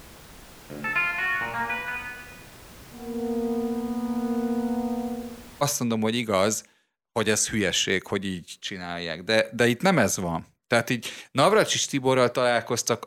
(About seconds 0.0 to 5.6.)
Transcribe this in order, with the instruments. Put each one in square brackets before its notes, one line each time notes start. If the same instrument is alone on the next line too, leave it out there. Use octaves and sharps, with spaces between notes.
[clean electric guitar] D2
A4
F4
F#4
A#2
A#3
B4
B3
[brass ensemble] A#3 B3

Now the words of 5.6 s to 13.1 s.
azt mondom, hogy igaz, hogy ez hülyeség, hogy így csinálják. De, de itt nem ez van. Tehát így Navracsis Tiborral találkoztak,